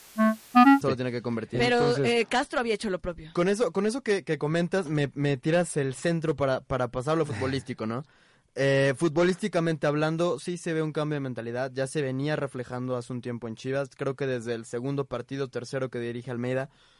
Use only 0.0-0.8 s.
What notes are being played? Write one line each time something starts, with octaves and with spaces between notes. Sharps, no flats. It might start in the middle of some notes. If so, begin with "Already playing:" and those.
A3
B3
C#4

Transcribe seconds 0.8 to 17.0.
solo tiene que convertir. Pero Entonces- eh, Castro había hecho lo propio. Con eso, con eso que, que comentas, me, me tiras el centro para, para pasar lo futbolístico, ¿no? Eh, futbolísticamente hablando, sí se ve un cambio de mentalidad, ya se venía reflejando hace un tiempo en Chivas, creo que desde el segundo partido, tercero que dirige Almeida,